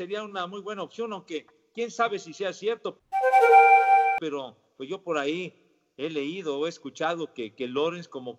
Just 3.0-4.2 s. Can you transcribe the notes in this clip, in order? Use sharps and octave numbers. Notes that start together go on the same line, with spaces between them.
G5
C5
G5
A#4
G5